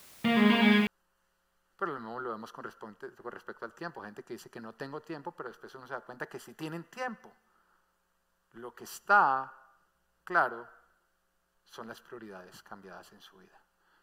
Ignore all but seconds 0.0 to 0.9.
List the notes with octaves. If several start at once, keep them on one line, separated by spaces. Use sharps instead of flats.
A#3
G#3
A#3
G#3